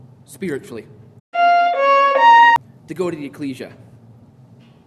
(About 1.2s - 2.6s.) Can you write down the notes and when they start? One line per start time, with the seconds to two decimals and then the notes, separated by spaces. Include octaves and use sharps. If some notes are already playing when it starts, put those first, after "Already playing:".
1.36 F5
1.76 C#5
2.17 A#5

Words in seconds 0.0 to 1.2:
spiritually,